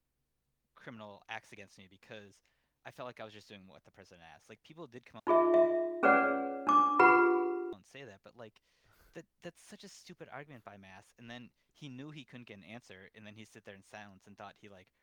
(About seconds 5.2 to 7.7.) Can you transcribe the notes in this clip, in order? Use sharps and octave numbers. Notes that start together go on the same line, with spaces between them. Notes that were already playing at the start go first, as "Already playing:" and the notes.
D#4 F4 G#4 E5
E5
C#4 G#4 B4 C#5 D5 F#5
D4 D6
F4 G4 G#4 B4 F#5 B5